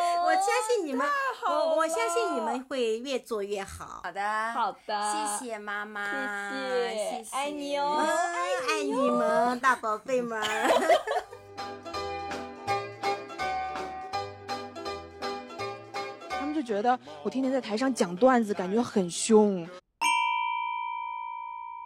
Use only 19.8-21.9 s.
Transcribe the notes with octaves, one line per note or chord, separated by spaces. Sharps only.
A#5 B5 D7 G7